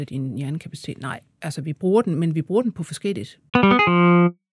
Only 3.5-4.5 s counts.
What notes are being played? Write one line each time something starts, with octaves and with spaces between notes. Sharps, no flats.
B3
G3
B3
G#4
F3